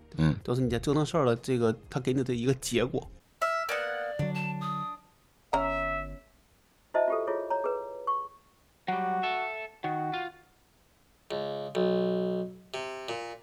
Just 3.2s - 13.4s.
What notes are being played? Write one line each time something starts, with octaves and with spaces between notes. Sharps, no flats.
E5 F6
A#3 B3 D5 F#5
D3 F#3 D4
A5
D#6
G1 C#4 E5 A#5
E4 F#4 C5 D#5 E5 A5
F4 G4 A4
E4 F4 G#4 C#5
C#5 A#5
G#4 B4
C#6
F#3 G3 F#4
A4 E5
D#3 F#4
F4
C#2
B1
C3
A#2